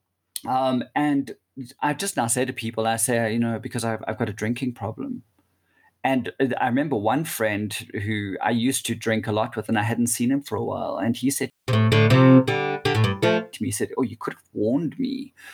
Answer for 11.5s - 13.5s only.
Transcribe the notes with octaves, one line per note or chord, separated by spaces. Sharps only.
C3
A2
A2 D3
C3 F3
D3 G3
D3 G3
A2
G2
F3 A3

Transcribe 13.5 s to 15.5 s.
to me, he said, Oh, you could have warned me,